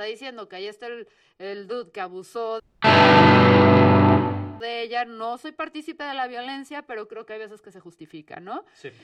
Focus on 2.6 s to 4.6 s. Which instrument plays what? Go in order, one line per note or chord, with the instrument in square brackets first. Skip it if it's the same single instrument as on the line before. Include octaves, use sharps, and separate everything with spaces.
[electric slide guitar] G2 B2 A3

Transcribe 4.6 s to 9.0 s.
de ella, no soy partícipe de la violencia, pero creo que hay veces que se justifica, ¿no? Sí.